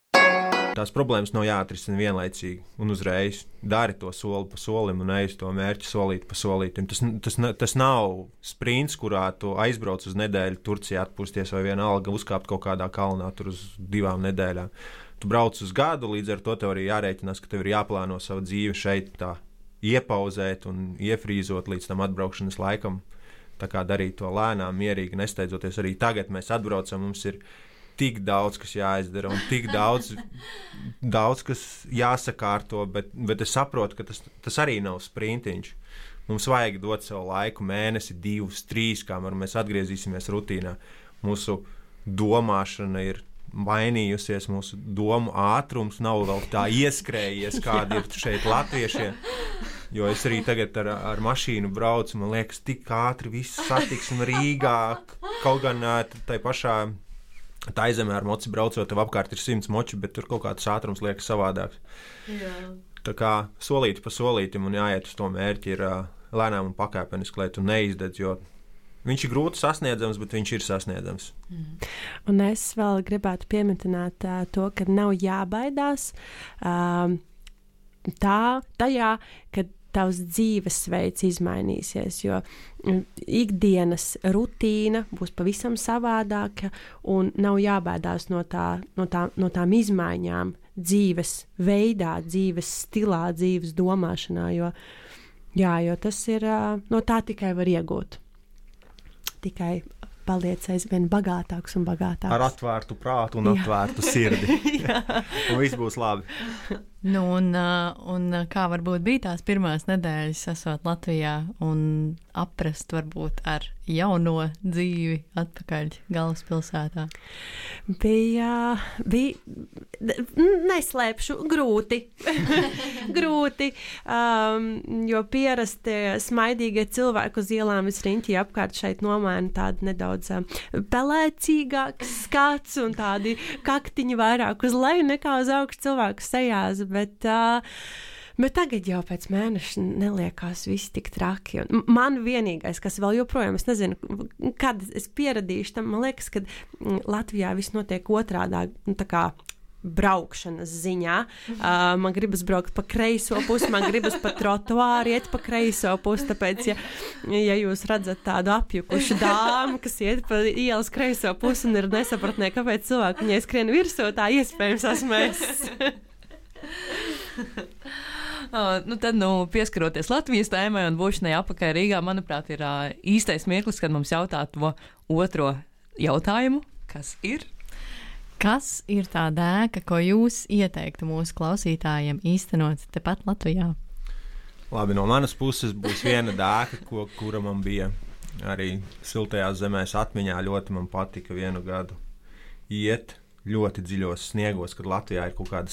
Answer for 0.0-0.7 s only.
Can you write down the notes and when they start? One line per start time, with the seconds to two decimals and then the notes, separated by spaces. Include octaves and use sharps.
0.14 F#3 C#5
0.52 C#4 B4